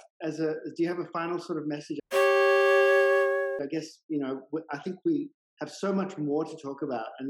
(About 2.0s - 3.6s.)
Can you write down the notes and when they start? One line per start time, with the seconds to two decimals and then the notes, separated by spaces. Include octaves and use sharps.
2.12 G4 C#5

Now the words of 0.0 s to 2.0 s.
as a, do you have a final sort of message?